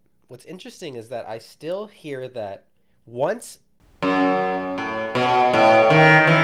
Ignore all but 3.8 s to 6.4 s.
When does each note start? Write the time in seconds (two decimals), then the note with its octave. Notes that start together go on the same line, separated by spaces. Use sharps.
4.02 F#2
4.78 A2
5.15 B2
5.53 A2
5.90 D#3
6.27 E3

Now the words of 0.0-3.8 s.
What's interesting is that I still hear that once